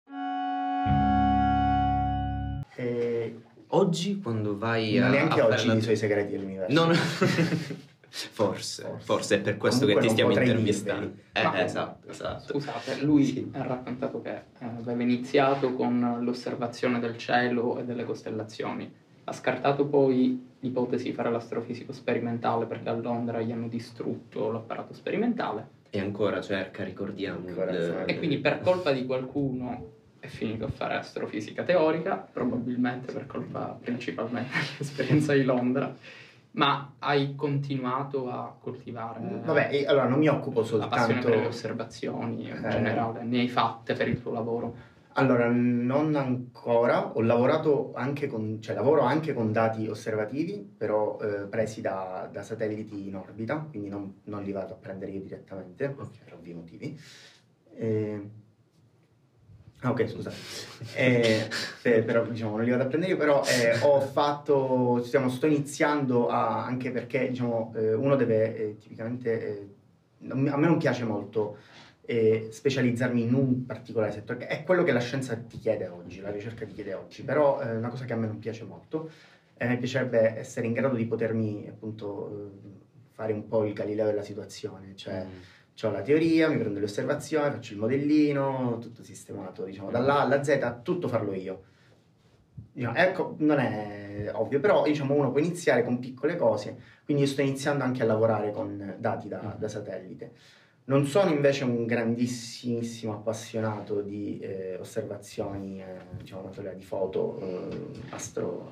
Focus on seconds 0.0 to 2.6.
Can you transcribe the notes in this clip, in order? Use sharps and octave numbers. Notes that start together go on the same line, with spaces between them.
C#4 F#5
C#2 G#2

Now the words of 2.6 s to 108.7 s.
E Oggi quando vai a... non neanche a oggi la- i suoi segreti dell'universo. No, no. forse, Forse. forse, è per questo Comunque che ti stiamo intervistando. Eh, esatto, esatto. Scusate, lui Sì. ha raccontato che eh, aveva iniziato con l'osservazione del cielo e delle costellazioni. Ha scartato poi l'ipotesi di fare l'astrofisico sperimentale perché a Londra gli hanno distrutto l'apparato sperimentale E ancora cerca, ricordiamo. Ancora, il- e quindi per colpa di qualcuno è finito a fare astrofisica teorica, probabilmente per colpa principalmente dell'esperienza di Londra, ma hai continuato a coltivare Vabbè, e allora non mi occupo la passione soltanto... per le osservazioni in Eh. generale, ne hai fatte per il tuo lavoro? Allora, non ancora, ho lavorato anche con, cioè lavoro anche con dati osservativi, però eh, presi da, da satelliti in orbita, quindi non, non li vado a prendere io direttamente, per ovvi motivi. Eh, ah, ok, scusa. Eh, pe- però diciamo non li vado a prendere io, però eh, ho fatto, diciamo, sto iniziando a, anche perché diciamo, eh, uno deve eh, tipicamente, eh, a me non piace molto eh, specializzarmi in un particolare settore, è quello che la scienza ti chiede oggi, la ricerca ti chiede oggi, però è una cosa che a me non piace molto. Eh, mi piacerebbe essere in grado di potermi appunto eh, fare un po' il Galileo della situazione, cioè Mm. ho la teoria, mi prendo le osservazioni, faccio il modellino, tutto sistemato, diciamo, dalla A alla Z, tutto farlo io. Diciamo, ecco, non è ovvio, però diciamo, uno può iniziare con piccole cose, quindi io sto iniziando anche a lavorare con dati da, da satellite. Non sono invece un grandissimissimo appassionato di eh, osservazioni, eh, diciamo, di foto eh, astro-